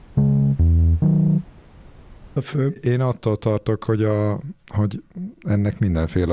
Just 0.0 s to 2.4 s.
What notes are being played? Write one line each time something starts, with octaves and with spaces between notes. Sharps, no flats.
C#3 G#3
E2
D#3 F#3